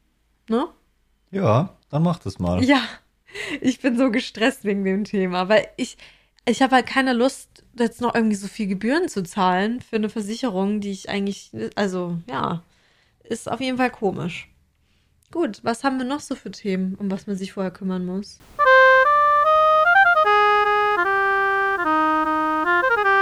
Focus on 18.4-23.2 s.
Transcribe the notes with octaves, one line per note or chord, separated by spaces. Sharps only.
D5
C5
D5
D#5
F5
G5
F5
D#5
G#4
G#4
F4
G4
F4
D#4
D#4
F4
C5
A#4
G#4
G4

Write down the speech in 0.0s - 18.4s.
Ne? Ja, dann mach das mal. Ja, ich bin so gestresst wegen dem Thema, weil ich, ich habe halt keine Lust, jetzt noch irgendwie so viel Gebühren zu zahlen für eine Versicherung, die ich eigentlich, also ja, ist auf jeden Fall komisch. Gut, was haben wir noch so für Themen, um was man sich vorher kümmern muss?